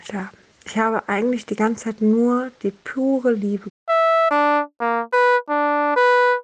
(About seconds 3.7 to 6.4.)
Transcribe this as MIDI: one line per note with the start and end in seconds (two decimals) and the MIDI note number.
3.89 4.31 76
4.31 4.61 62
4.80 5.01 58
5.13 5.37 71
5.49 5.93 62
5.96 6.36 71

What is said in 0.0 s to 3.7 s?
da. Ich habe eigentlich die ganze Zeit nur die pure Liebe